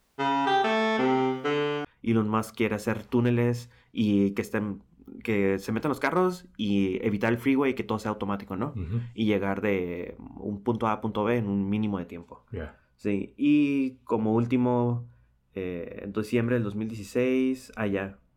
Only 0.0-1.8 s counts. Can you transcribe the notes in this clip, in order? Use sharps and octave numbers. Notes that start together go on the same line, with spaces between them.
C#3
G4
A3
C3
D3